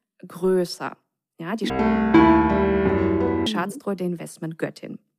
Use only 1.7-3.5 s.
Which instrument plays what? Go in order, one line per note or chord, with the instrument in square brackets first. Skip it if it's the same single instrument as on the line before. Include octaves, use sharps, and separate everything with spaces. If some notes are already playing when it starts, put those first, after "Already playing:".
Already playing: [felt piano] C2
A3
[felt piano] D#2 [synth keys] E4
[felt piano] G3
F#2
B3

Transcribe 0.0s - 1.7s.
größer. Ja, die mhm.